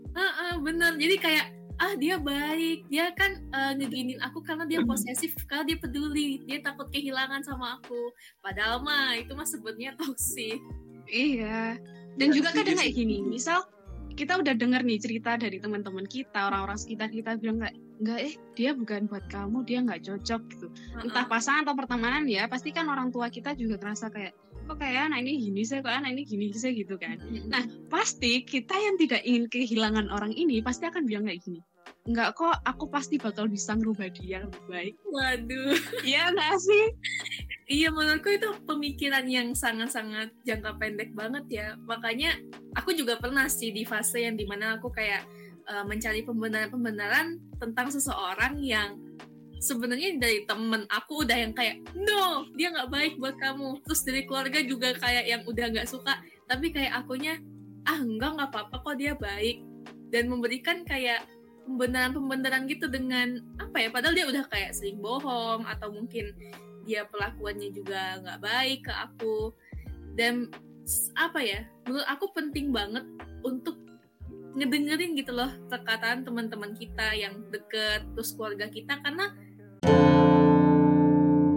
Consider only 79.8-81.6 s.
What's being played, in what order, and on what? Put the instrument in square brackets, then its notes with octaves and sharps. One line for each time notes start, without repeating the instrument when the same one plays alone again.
[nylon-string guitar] F2 D3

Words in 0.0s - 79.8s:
Heeh, bener. Jadi kayak ah dia baik, dia kan eh, ngeginin aku karena dia posesif, karena dia peduli, dia takut kehilangan sama aku. Padahal mah itu mah sebutnya toksik. Iya. Dan Ya, juga kadang kayak gini, misal kita udah denger nih cerita dari teman-teman kita, orang-orang sekitar kita bilang nggak, nggak eh dia bukan buat kamu, dia nggak cocok gitu. Entah pasangan atau pertemanan ya, pasti kan orang tua kita juga ngerasa kayak kok kayak anak ini gini sih, kok anak ini gini sih gitu kan. Nah, pasti kita yang tidak ingin kehilangan orang ini pasti akan bilang kayak gini. Enggak kok, aku pasti bakal bisa ngerubah dia lebih baik. Waduh. Iya nggak sih? Iya menurutku itu pemikiran yang sangat-sangat jangka pendek banget ya. Makanya aku juga pernah sih di fase yang di mana aku kayak uh, mencari pembenaran-pembenaran tentang seseorang yang sebenarnya dari temen aku udah yang kayak no dia nggak baik buat kamu. Terus dari keluarga juga kayak yang udah nggak suka. Tapi kayak akunya ah enggak nggak apa-apa kok dia baik dan memberikan kayak pembenaran-pembenaran gitu dengan apa ya padahal dia udah kayak sering bohong atau mungkin dia pelakuannya juga nggak baik ke aku dan apa ya menurut aku penting banget untuk ngedengerin gitu loh perkataan teman-teman kita yang deket terus keluarga kita karena